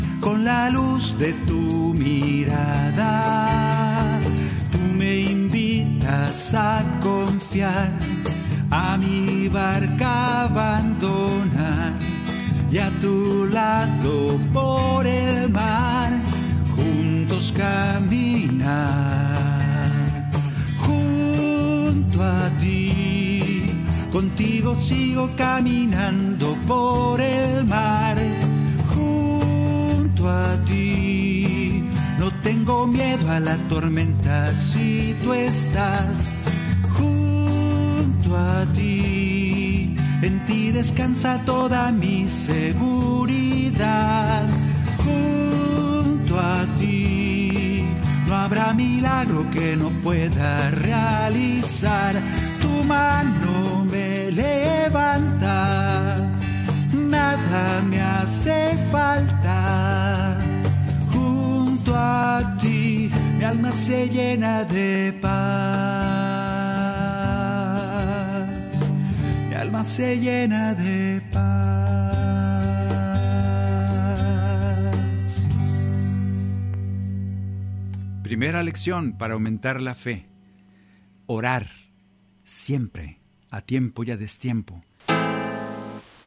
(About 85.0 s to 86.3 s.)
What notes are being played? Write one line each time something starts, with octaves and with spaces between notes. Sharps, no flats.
A2 E3 G#3 A3 C4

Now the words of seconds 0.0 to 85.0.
con la luz de tu mirada. Tú me invitas a confiar, a mi barca abandonar y a tu lado por el mar juntos caminar. Junto a ti, contigo sigo caminando por el mar. Junto a ti, no tengo miedo a la tormenta si tú estás. Junto a ti, en ti descansa toda mi seguridad. Junto a ti, milagro que no pueda realizar. Tu mano me levanta, nada me hace falta. Junto a ti, mi alma se llena de paz, mi alma se llena de Primera lección para aumentar la fe. Orar siempre, a tiempo y a destiempo.